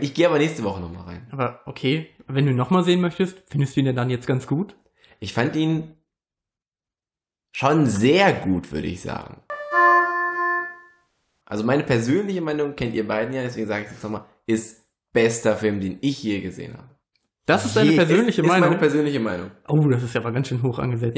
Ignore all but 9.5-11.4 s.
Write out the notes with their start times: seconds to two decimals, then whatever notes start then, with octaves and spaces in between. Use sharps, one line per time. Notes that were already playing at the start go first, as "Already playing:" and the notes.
Already playing: D5
9.72 F4
10.03 F4
10.33 F4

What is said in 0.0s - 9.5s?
Ich gehe aber nächste Woche nochmal rein. Aber okay, wenn du ihn nochmal sehen möchtest, findest du ihn denn dann jetzt ganz gut? Ich fand ihn schon sehr gut, würde ich sagen.